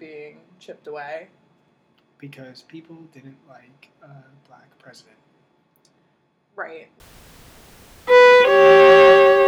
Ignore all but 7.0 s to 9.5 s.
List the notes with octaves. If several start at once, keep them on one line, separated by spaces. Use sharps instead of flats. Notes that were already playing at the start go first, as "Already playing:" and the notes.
B4
G4 C#5